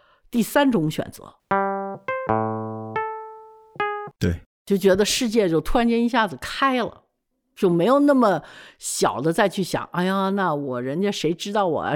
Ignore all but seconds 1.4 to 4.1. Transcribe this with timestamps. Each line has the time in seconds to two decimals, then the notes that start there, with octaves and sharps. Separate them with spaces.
1.51 G3
2.08 C5
2.29 A2
2.96 A4
3.80 G#4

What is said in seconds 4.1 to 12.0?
对，就觉得世界就突然间一下子开了。就没有那么小的再去想，哎呀，那我人家谁知道我啊？